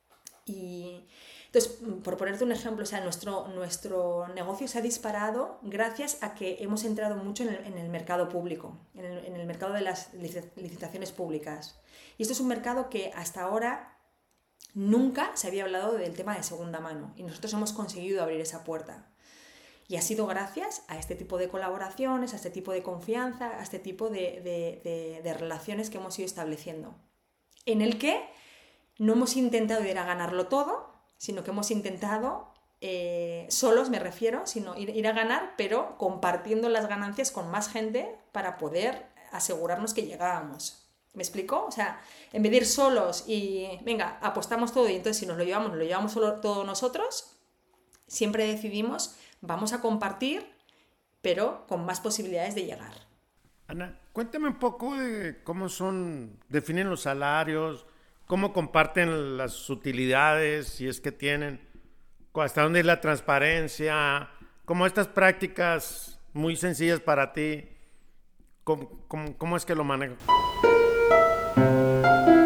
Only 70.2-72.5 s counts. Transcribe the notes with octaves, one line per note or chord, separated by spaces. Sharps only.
B5
A#4
E5
C3
F5
E4